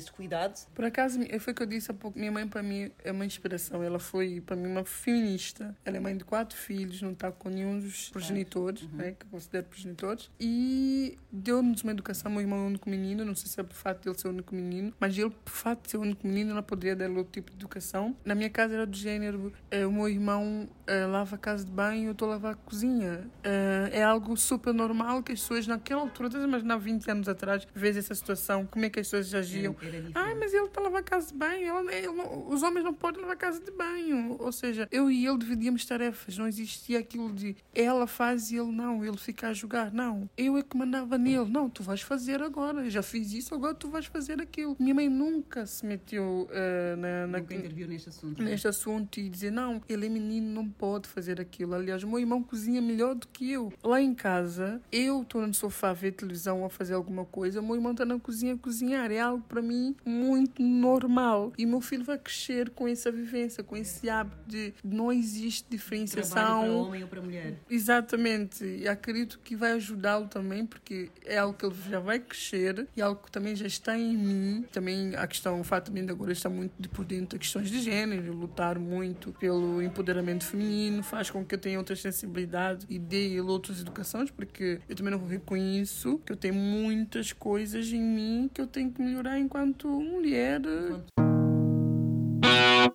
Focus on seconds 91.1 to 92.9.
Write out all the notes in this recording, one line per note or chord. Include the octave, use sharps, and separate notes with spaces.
A#2 D#3
B3 F#4